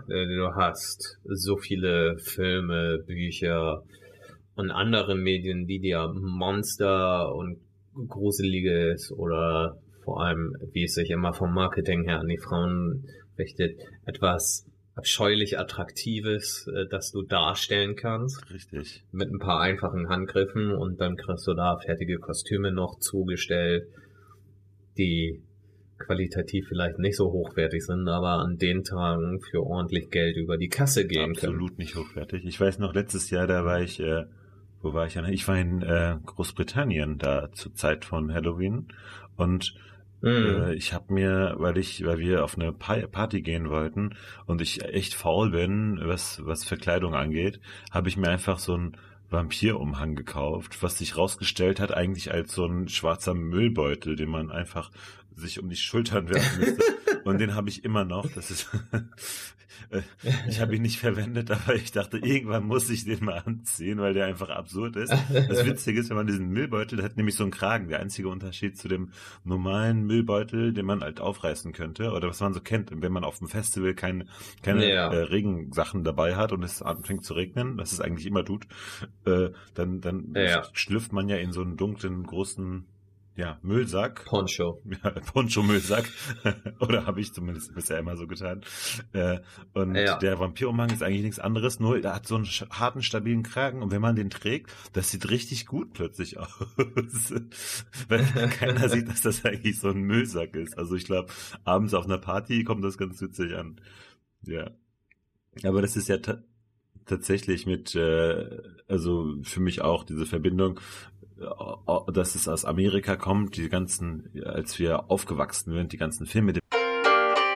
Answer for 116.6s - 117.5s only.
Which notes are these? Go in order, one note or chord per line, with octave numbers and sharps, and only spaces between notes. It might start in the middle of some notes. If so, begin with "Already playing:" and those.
C4 F4 A#4
A#3 D4 G4 D5
C4 G4 D5